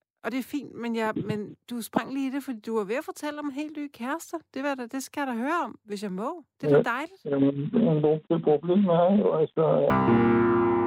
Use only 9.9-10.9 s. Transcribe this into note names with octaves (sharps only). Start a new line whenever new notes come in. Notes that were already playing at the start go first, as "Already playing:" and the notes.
Already playing: C2 D6
A#2